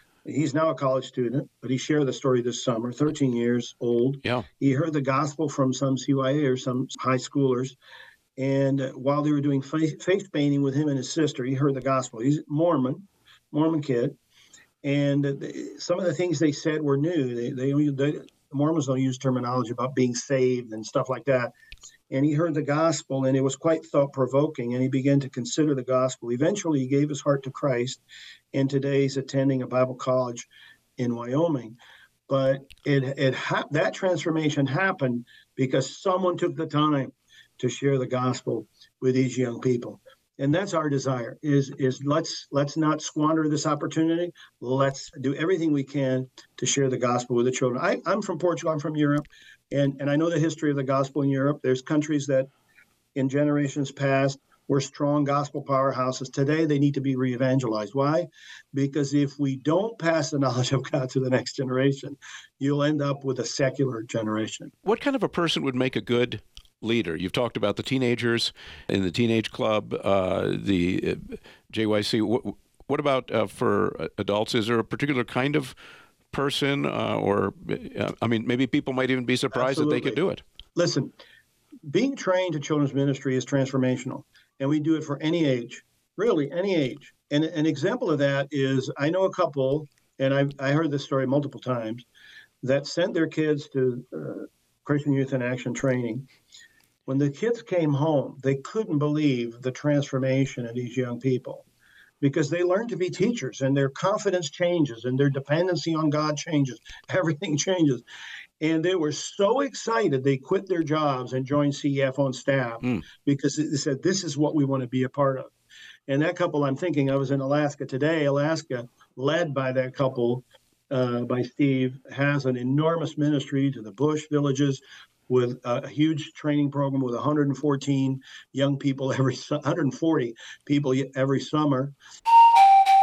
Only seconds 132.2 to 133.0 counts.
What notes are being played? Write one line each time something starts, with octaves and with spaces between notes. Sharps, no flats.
A#5
G5
G5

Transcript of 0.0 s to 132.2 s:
He's now a college student, but he shared the story this summer, 13 years old. Yeah. He heard the gospel from some CYA or some high schoolers. And while they were doing faith, faith painting with him and his sister, he heard the gospel. He's Mormon, Mormon kid. And some of the things they said were new. They, they, they Mormons don't use terminology about being saved and stuff like that. And he heard the gospel and it was quite thought provoking and he began to consider the gospel. Eventually he gave his heart to christ and today he's attending a bible college in wyoming. But it, it ha- that transformation happened because someone took the time to share the gospel with these young people and that's our desire is is let's let's not squander this opportunity. Let's do everything we can to share the gospel with the children. I, i'm from portugal. I'm from europe. And and i know the history of the gospel in europe. There's countries that in generations past were strong gospel powerhouses. Today they need to be re-evangelized. Why? Because if we don't pass the knowledge of god to the next generation you'll end up with a secular generation. What kind of a person would make a good leader. You've talked about the teenagers in the teenage club, uh, the uh, JYC. What, what about uh, for adults? Is there a particular kind of person, uh, or uh, I mean, maybe people might even be surprised Absolutely. that they could do it? Listen, being trained to children's ministry is transformational, and we do it for any age, really any age. And an example of that is I know a couple, and I've I heard this story multiple times, that sent their kids to uh, Christian Youth in Action training when the kids came home, they couldn't believe the transformation of these young people because they learn to be teachers and their confidence changes and their dependency on God changes. Everything changes. And they were so excited they quit their jobs and joined CEF on staff mm. because they said, This is what we want to be a part of. And that couple, I'm thinking, I was in Alaska today. Alaska, led by that couple, uh, by Steve, has an enormous ministry to the bush villages with a huge training program with 114 young people every 140 people every summer